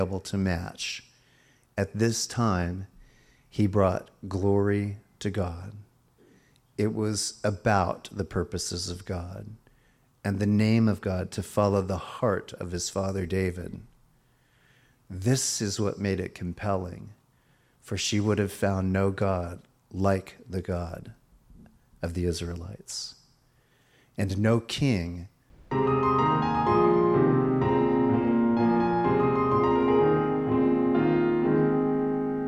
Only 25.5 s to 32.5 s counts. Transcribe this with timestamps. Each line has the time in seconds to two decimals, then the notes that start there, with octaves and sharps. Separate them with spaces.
25.71 C3 G#3 C4 A#5
25.87 D#6
26.03 C6
26.19 D#3 A#3 A#5
26.42 G#5
26.55 D#6
26.66 A#2 F3 G#3 C6
27.14 C3 D#3 C4
27.61 A#2 G#3 C4 A#5
28.09 A#2 A#3
28.56 A#2 F3 A#3 G#5
28.80 G#5
29.04 C3 G#3 C4 C6
29.20 D#6
29.35 C6
29.51 A#2 G#3 C4 C6
29.64 A#5
29.75 A#4
29.88 G#4
29.99 D#3 C4
30.47 A#2 G#3 C4
30.94 D#3 A#3 F4
31.42 D#3 G#3 C4